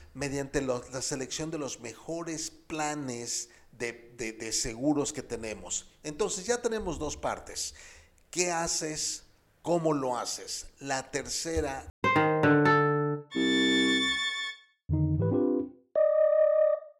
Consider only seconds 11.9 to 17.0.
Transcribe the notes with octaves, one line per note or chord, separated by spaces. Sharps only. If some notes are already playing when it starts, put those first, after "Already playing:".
C5
D#3
D3
A4
C2 C#6 A6
F2 D3 D#3 D#4
G#2 E3 G4 B4
C4 D4 F4 G4 B4
D5 D#5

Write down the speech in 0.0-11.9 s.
Mediante la selección de los mejores planes de, de seguros que tenemos. Entonces ya tenemos dos partes. ¿Qué haces? ¿Cómo lo haces? La tercera